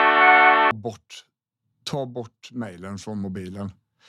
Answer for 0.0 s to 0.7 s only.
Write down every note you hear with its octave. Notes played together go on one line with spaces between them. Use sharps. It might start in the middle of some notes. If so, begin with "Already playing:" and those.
Already playing: A3 D4 F#4
F#5